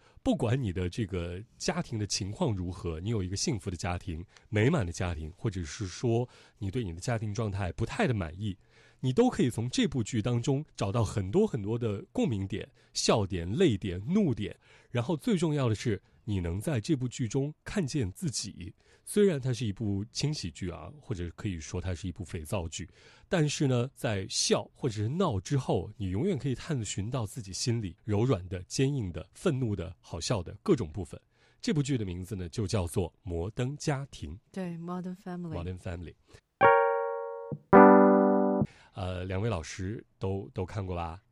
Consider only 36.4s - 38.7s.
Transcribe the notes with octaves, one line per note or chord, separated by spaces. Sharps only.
A#4 C#5 G5
G3 B3 D4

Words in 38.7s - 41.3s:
呃，两位老师都都看过吧？